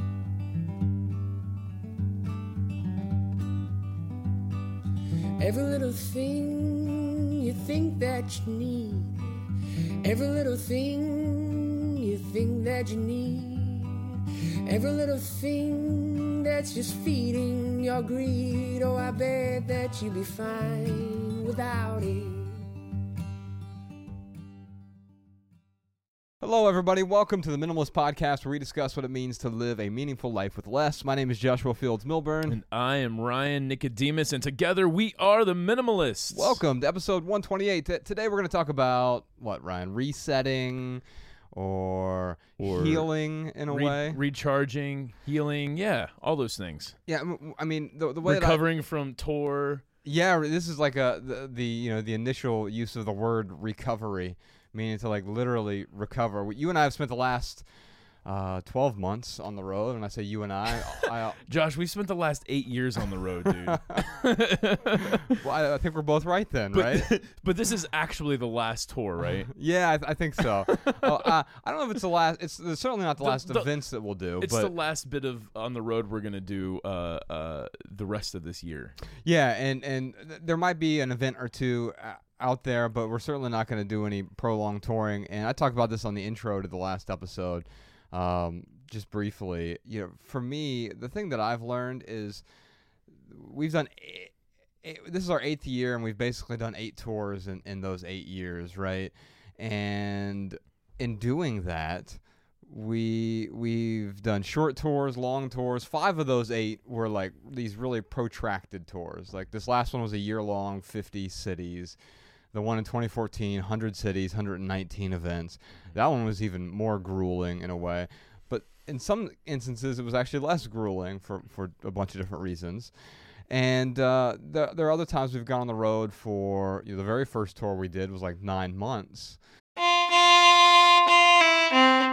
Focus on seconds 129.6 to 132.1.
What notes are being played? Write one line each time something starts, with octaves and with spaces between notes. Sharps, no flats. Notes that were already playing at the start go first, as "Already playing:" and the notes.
F4
F4
F4
E4
C4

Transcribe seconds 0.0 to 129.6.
Every little thing you think that you need. Every little thing you think that you need. Every little thing that's just feeding your greed. Oh, I bet that you'd be fine without it. Hello, everybody. Welcome to the Minimalist Podcast, where we discuss what it means to live a meaningful life with less. My name is Joshua Fields Millburn. And I am Ryan Nicodemus, and together we are the Minimalists. Welcome to episode 128. T- Today, we're going to talk about what, Ryan? Resetting or, Or healing in a Re- way? recharging, healing, yeah, all those things. yeah, I mean, the, the way that I- Recovering from tour. Yeah, this is like a the, the you know the initial use of the word recovery, meaning to like literally recover. You and I have spent the last uh, twelve months on the road, and I say you and I, I Josh, we spent the last eight years on the road, dude. well, I, I think we're both right then, but, right? but this is actually the last tour, right? Yeah, I, th- I think so. well, uh, I don't know if it's the last. It's, it's certainly not the, The- last the- events that we'll do. It's but the last bit of on the road we're gonna do uh, uh, the rest of this year. yeah, and and th- there might be an event or two uh, out there, but we're certainly not going to do any prolonged touring. And I talked about this on the intro to the last episode, um, just briefly. You know, for me, the thing that I've learned is we've done. e- e- This is our eighth year, and we've basically done eight tours in, in those eight years, right? And in doing that, we we've done short tours, long tours. Five of those eight were like these really protracted tours. Like this last one was a year long, 50 cities. The one in 2014, 100 cities, 119 events. That one was even more grueling in a way. But in some instances, it was actually less grueling for, for a bunch of different reasons. And uh, there, there are other times we've gone on the road for you know, the very first tour we did was like nine months,